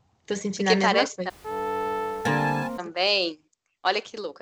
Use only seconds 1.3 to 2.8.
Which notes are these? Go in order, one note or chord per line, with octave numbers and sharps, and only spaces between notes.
G2 A4
D3 G3 A#3 C4 G#5 A5 A6